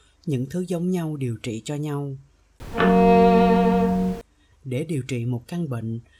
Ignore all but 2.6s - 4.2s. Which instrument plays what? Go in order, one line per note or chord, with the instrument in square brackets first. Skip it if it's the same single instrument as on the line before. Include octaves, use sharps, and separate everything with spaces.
[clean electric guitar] B1 F#2 [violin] A#3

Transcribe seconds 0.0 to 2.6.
những thứ giống nhau điều trị cho nhau.